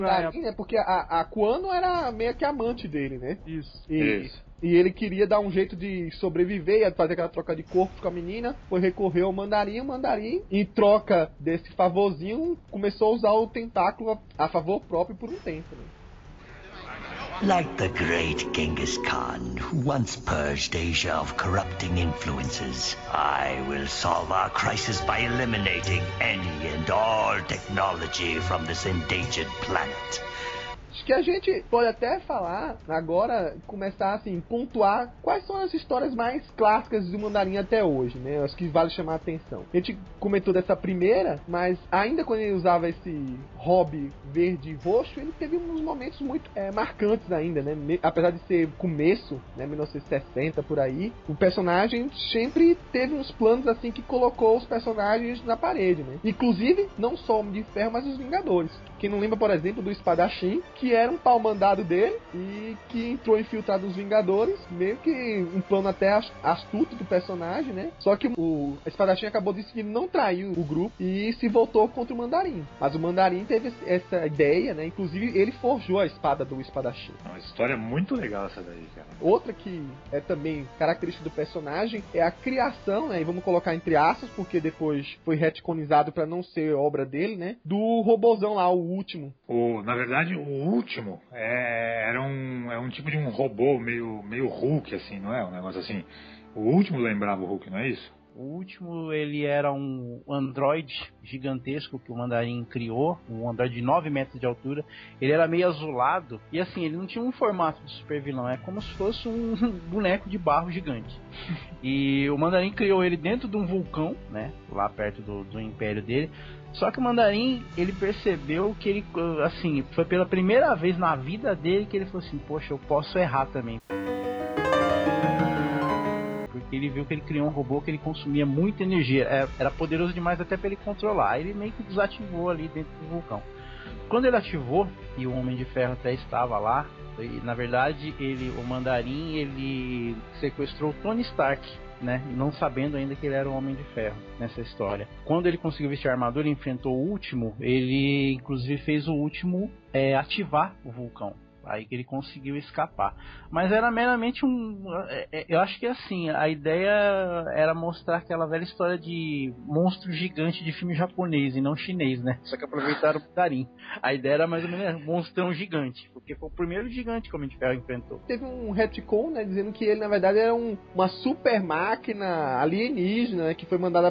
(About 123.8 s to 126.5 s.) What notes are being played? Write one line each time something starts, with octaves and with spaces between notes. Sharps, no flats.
G2 B4
B3
B3
D#4
D#3 G#4
C5
G2 D5
F5
G2 D#5
D#3 G#5
D#2 G#5
D#2
D3
D3
C6
G#3 B5
G#3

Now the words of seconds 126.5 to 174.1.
Porque ele viu que ele criou um robô que ele consumia muita energia. é- Era poderoso demais até para ele controlar. Aí ele meio que desativou ali dentro do vulcão. Quando ele ativou, e o Homem de Ferro até estava lá, e, na verdade, ele, o Mandarim, ele sequestrou Tony Stark. Né? Não sabendo ainda que ele era o Homem de Ferro nessa história. Quando ele conseguiu vestir a armadura e enfrentou o último, ele inclusive fez o último é, ativar o vulcão. Aí que ele conseguiu escapar. Mas era meramente um. é, é, Eu acho que assim, a ideia era mostrar aquela velha história de monstro gigante de filme japonês e não chinês, né? Só que aproveitaram o Darim. A ideia era mais ou menos um monstrão gigante. Porque foi o primeiro gigante que o Homem de enfrentou. Teve um retcon, né? Dizendo que ele, na verdade, era um- uma super máquina alienígena né, que foi mandada